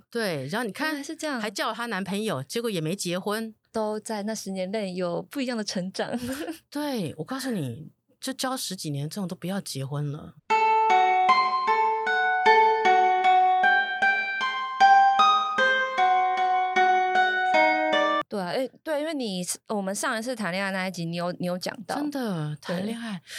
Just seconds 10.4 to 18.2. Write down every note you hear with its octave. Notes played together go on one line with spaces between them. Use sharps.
A4
F#4
C6
A4
F#5
A4
F#4
F#4
G5
G5
C6
G5
D#6
C5
F#4
F#4
F#4
F#5
D#4
D5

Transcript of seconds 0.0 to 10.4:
对，然后你看是这样，还叫了她男朋友，结果也没结婚，都在那十年内有不一样的成长。对，我告诉你。就交十几年，这种都不要结婚了。